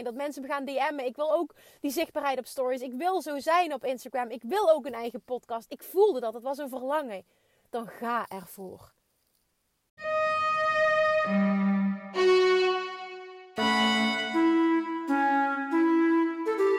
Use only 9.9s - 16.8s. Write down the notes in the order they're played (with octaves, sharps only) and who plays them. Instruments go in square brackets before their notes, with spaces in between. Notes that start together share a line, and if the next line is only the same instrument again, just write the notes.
[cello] D#5
G3
[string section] F#4
[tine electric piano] A3 C#4 [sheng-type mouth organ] F#5 [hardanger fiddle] B5
[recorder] E4
C#4
E4
A4
G4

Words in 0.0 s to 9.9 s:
Dat mensen me gaan DM'en. Ik wil ook die zichtbaarheid op stories. Ik wil zo zijn op Instagram. Ik wil ook een eigen podcast. Ik voelde dat. Het was een verlangen. Dan ga ervoor.